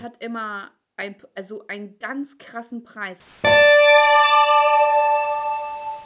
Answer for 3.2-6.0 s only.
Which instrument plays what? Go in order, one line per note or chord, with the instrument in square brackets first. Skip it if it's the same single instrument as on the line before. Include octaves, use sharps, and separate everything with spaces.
[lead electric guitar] D5 [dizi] A5